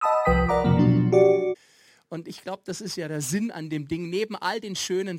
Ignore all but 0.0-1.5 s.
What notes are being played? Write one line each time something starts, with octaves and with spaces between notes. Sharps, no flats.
D#5 F#5 A5 B5 D#6 E6
C2 F3 B4 G5 D#6 B6
A#4 D5 F#5 A#5 D6
F2 C3 F3 A#3
B2 F3 F#3 D4 F#4
F#4 G4 D5